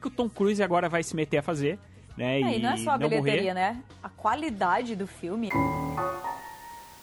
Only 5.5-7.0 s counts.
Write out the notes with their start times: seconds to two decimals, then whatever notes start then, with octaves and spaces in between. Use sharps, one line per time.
5.51 D#1 C#4 D4 B5 C7
5.97 F4 C#5 F#5 A5 C#6 D#6
6.24 A5 A#5